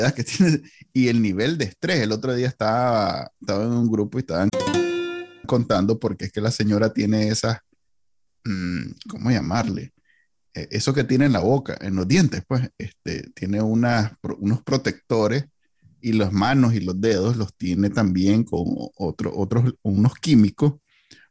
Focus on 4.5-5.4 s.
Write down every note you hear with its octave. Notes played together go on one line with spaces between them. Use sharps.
C4
B4
D4
F4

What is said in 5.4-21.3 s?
contando porque es que la señora tiene esas, mm, ¿cómo llamarle? E, eso que tiene en la boca, en los dientes, pues, este, tiene unas, unos protectores y las manos y los dedos los tiene también con otro, otros, unos químicos